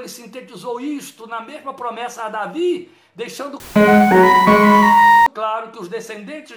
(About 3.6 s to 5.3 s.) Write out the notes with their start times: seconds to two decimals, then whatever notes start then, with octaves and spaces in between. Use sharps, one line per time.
3.76 G#3
3.87 F#5
3.99 F#5
4.11 F#3 A#5
4.23 B5
4.35 B5
4.47 G#3 C#6
4.64 B5
4.83 A#5